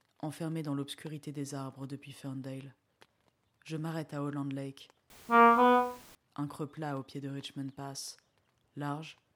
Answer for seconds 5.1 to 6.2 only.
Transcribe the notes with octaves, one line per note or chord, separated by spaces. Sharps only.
A#3
B3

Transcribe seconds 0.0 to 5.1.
enfermé dans l'obscurité des arbres depuis Ferndale. Je m'arrête à Holland Lake,